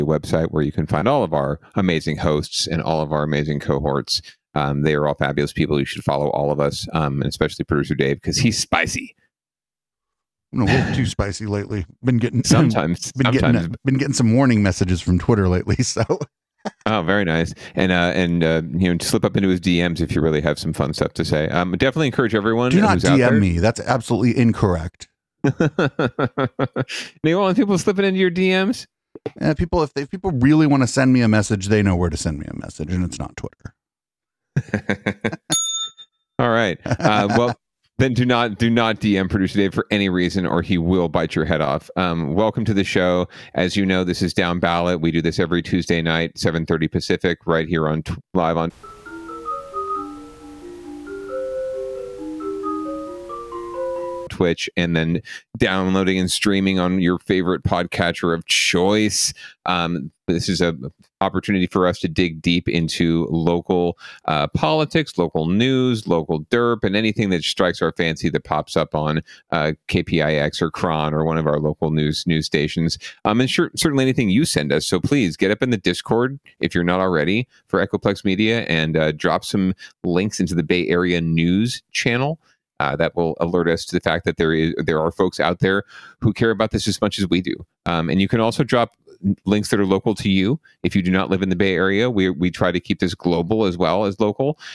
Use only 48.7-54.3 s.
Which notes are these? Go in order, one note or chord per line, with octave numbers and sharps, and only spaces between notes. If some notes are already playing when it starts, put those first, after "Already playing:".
G#4 E6
E4 F6
A#4 E6
D#6
C#5 E6
G4 D#6
D#6
D4 E6
A#4
D4
F4
D4
G4 F6
F6
C5 E6
C5
G4
B4
D#4
G4 E6
D#4 D#6
C#5
F4
A#4 D6
F4 C6
C5 B5
F4 B5